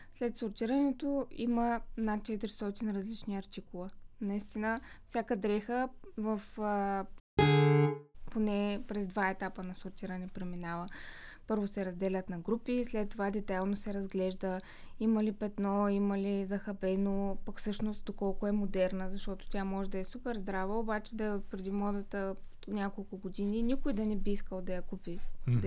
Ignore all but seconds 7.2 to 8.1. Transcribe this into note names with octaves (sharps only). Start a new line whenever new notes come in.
D3 G#4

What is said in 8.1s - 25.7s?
поне през два етапа на сортиране преминава. Първо се разделят на групи, след това детайлно се разглежда има ли петно, има ли захабено, пък всъщност доколко е модерна, защото тя може да е супер здрава, обаче да е преди модата няколко години, никой да не би искал да я купи, да Мгм.